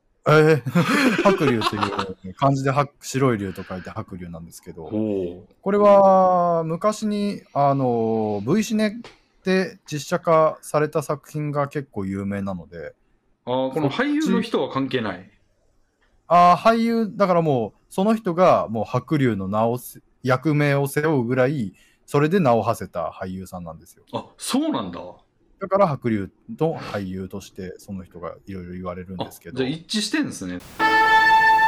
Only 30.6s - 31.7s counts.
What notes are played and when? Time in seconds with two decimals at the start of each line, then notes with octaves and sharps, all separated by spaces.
30.79 A4
31.08 A5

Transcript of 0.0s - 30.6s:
ええ白龍って いう漢字で白白い龍と書いて白龍なんですけど、おおこれは昔に、あの、V シネ で実写化された作品が結構有名なので、ああ、この俳優の人は関係ない。ああ、俳優、だからもう、その人がもう白龍の名をせ、役名を背負うぐらい、それで名を馳せた俳優さんなんですよ。あ、そうなんだ。だから白龍の俳優として、その人がいろいろ言われるんあですけど、じゃあ一致してんですね。